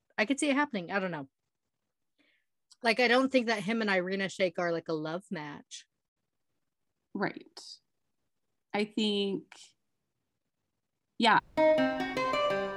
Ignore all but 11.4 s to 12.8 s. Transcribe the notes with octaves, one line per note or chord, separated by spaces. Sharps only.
D#4
C4
F#4
C5
D5
G3